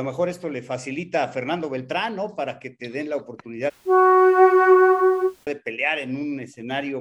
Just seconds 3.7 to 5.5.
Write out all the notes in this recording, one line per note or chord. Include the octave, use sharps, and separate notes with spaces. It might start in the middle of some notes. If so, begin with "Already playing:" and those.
F#4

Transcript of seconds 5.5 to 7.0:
de pelear en un escenario